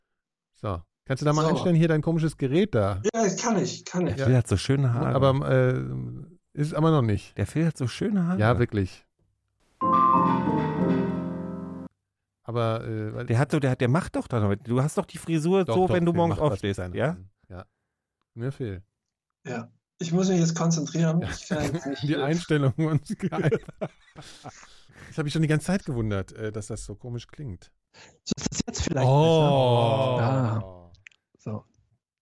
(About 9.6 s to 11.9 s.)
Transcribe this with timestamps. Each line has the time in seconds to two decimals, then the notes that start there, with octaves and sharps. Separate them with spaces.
9.81 A2 F3 C4 C6
9.93 D6
10.03 C6
10.13 F2 C3 G3 D4 A#5
10.46 D#3 A3 D4
10.77 F2 C3 G3 C4 D#4